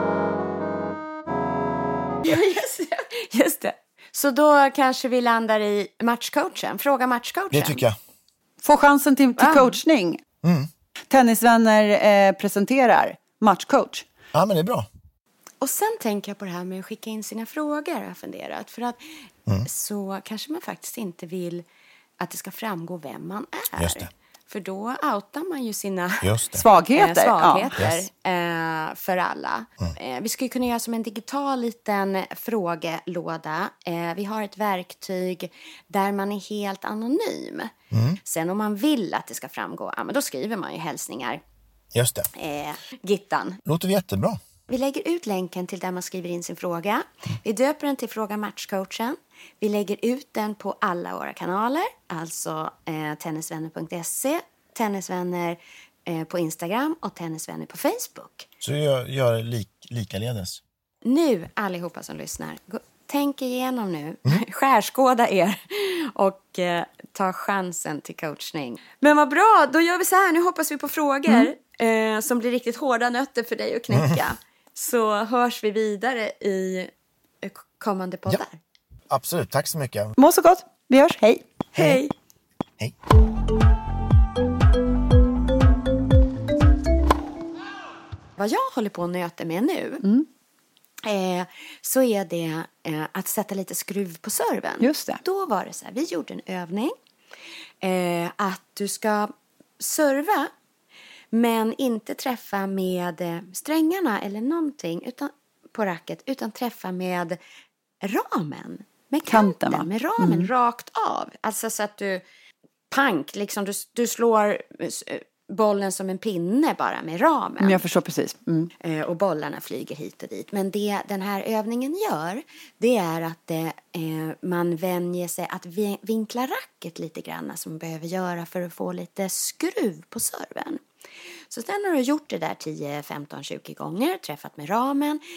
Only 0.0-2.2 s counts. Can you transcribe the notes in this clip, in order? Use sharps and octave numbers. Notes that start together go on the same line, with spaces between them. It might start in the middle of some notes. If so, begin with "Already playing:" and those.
Already playing: F#2 E3 G#3 A#4
F#4
D#4
E2 C#3 F#3 E4
G#4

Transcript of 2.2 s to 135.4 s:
Ja, just, det. just det. Så då kanske vi landar i matchcoachen. Fråga matchcoachen. Det tycker jag. Få chansen till, till coachning. Mm. Tennisvänner eh, presenterar matchcoach. Ja, men det är bra. Och sen tänker jag på det här med att skicka in sina frågor, har jag funderat. För att mm. så kanske man faktiskt inte vill att det ska framgå vem man är. Just det. För då outar man ju sina svagheter, svagheter ja. eh, för alla. Mm. Eh, vi skulle kunna göra som en digital liten frågelåda. Eh, vi har ett verktyg där man är helt anonym. Mm. Sen om man vill att det ska framgå, ja, men då skriver man ju hälsningar. Just det. Eh, Gittan. Låter jättebra. Vi lägger ut länken till där man skriver in sin fråga. Vi döper den till Fråga matchcoachen. Vi lägger ut den på alla våra kanaler, alltså eh, tennisvänner.se, tennisvänner eh, på Instagram och tennisvänner på Facebook. Så jag gör lik, likaledes? Nu, allihopa som lyssnar, gå, tänk igenom nu, mm. skärskåda er och eh, ta chansen till coachning. Men vad bra, då gör vi så här, nu hoppas vi på frågor mm. Eh, som blir riktigt hårda nötter för dig att knäcka. Mm. Så hörs vi vidare i kommande poddar. Ja. Absolut, tack så mycket. Må så gott. Vi hörs. Hej. Hej. Hej. Vad jag håller på att nöta med nu mm. eh, så är det eh, att sätta lite skruv på serven. Just det. Då var det så här, vi gjorde en övning eh, att du ska serva men inte träffa med eh, strängarna eller någonting utan, på racket utan träffa med ramen. Med kanten, kanten med ramen mm. rakt av. Alltså så att du, pank, liksom du, du slår eh, bollen som en pinne bara med ramen. Jag förstår precis. Mm. Eh, och bollarna flyger hit och dit. Men det den här övningen gör, det är att det, eh, man vänjer sig att vinkla racket lite grann som man behöver göra för att få lite skruv på serven. Så sen när du gjort det där 10, 15, 20 gånger, träffat med ramen,